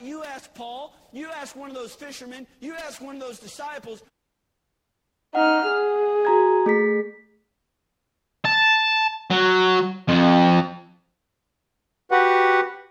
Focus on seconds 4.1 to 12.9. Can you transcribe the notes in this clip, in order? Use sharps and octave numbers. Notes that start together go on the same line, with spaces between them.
D#4 F#5 F6
G#4
F#4 A#5 G#6
A3 G#4 B6
A5
F#3
F2
F#4 G4 B4 F#5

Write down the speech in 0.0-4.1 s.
You ask Paul, you ask one of those fishermen, you ask one of those disciples,